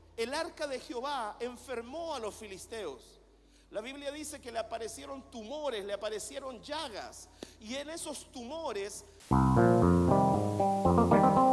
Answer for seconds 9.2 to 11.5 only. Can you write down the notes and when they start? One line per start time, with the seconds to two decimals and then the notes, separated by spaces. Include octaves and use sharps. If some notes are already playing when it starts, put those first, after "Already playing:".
9.31 C2
9.57 A#2 F3
9.82 F2
10.08 C3 D#3 G3
10.34 G#2
10.60 G3
10.85 F2 C4
10.98 A#3
11.11 D#3 G3 A#3
11.23 C4
11.37 C4